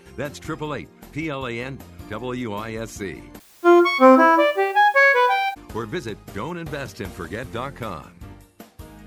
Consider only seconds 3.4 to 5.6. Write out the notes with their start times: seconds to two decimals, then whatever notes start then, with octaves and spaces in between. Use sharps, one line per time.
3.65 F4
3.85 C#6
4.00 C4
4.18 E4
4.38 D5
4.57 G4
4.76 G#5
4.95 C#5
5.15 B4
5.29 G5